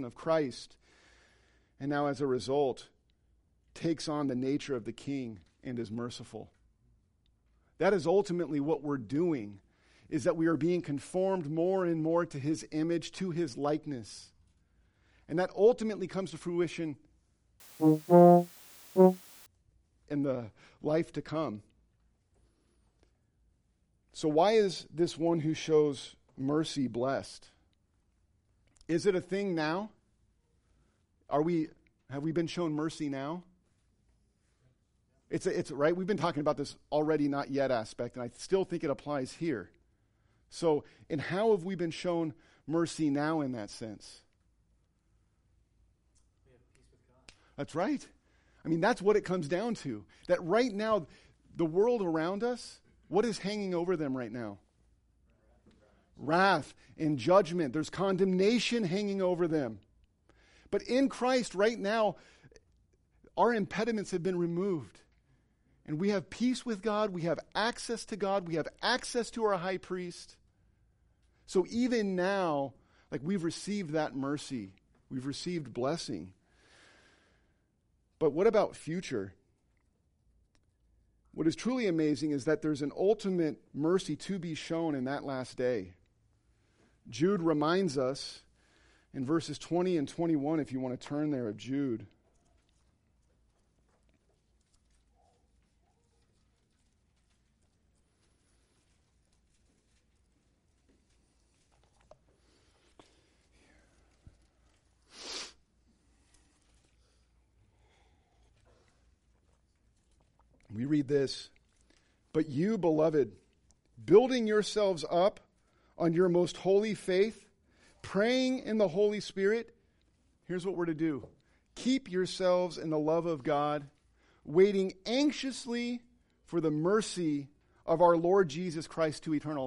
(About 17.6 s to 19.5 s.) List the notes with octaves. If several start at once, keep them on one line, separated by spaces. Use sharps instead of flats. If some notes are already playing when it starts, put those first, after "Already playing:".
D#3
F3
F#3